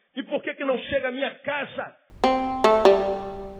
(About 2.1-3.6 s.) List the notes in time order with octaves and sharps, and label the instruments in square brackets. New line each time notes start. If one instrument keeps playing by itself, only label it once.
[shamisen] C4
A3
G3